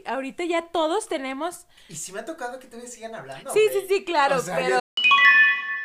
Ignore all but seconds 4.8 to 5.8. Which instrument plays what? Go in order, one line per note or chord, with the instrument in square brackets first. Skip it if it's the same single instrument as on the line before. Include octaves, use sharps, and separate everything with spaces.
[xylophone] F#7
D#7
C#6
B6
A6